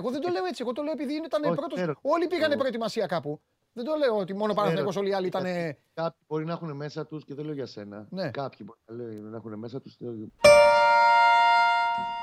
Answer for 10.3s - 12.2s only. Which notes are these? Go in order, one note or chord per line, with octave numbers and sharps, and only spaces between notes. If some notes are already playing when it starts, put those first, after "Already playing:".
D5 F5 A#5